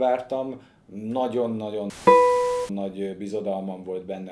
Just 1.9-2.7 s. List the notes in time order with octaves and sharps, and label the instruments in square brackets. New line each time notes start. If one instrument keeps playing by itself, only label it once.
[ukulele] B4